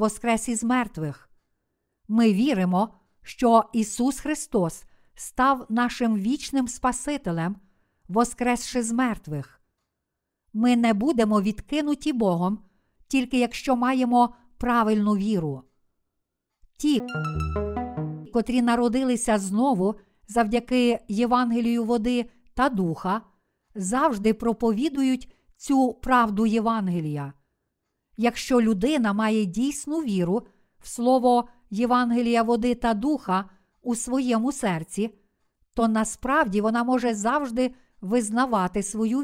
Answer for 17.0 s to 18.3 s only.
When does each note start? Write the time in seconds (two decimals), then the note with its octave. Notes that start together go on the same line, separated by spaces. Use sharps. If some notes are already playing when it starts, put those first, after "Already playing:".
Already playing: B3
17.08 F6
17.14 D#3
17.25 E6
17.35 D#2
17.40 E6
17.56 G#3
17.77 B3
17.97 D#3